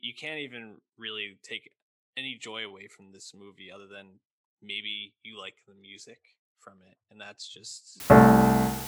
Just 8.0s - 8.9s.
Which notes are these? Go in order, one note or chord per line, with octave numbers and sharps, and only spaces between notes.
C2 A3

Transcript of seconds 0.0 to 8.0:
you can't even really take any joy away from this movie other than maybe you like the music from it and that's just